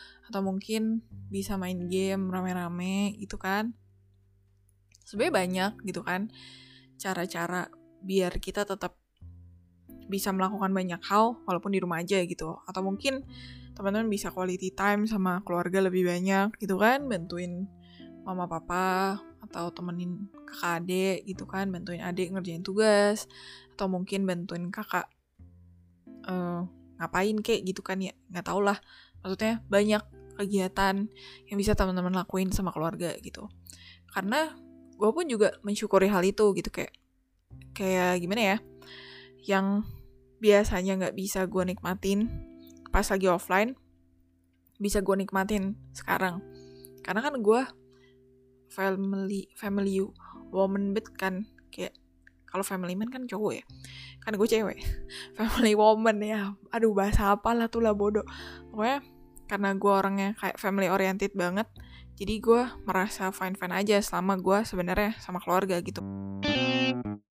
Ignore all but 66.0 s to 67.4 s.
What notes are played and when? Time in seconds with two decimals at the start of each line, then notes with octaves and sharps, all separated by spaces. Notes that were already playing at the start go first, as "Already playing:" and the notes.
Already playing: G2
66.44 G#2 D4
66.55 B2 C4
67.05 G#2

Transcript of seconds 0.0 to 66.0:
atau mungkin bisa main game rame-rame gitu kan. Sebenarnya banyak gitu kan cara-cara biar kita tetap bisa melakukan banyak hal walaupun di rumah aja gitu. Atau mungkin teman-teman bisa quality time sama keluarga lebih banyak gitu kan bantuin mama papa atau temenin kakak adik gitu kan bantuin adik ngerjain tugas atau mungkin bantuin kakak uh, ngapain kek gitu kan ya nggak tau lah. Maksudnya banyak kegiatan yang bisa teman-teman lakuin sama keluarga gitu. Karena gue pun juga mensyukuri hal itu gitu kayak kayak gimana ya yang biasanya nggak bisa gue nikmatin pas lagi offline bisa gue nikmatin sekarang. Karena kan gue family family woman bit kan kayak kalau family man kan cowok ya. Kan gue cewek. Family woman ya. Aduh bahasa apa lah tuh lah bodoh. Pokoknya karena gue orangnya kayak family oriented banget jadi gue merasa fine fine aja selama gue sebenarnya sama keluarga gitu.